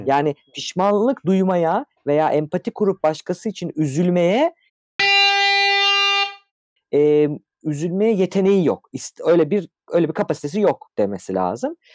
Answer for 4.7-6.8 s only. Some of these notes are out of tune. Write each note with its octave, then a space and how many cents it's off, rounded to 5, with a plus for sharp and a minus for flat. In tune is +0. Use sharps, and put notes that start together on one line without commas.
G4 +30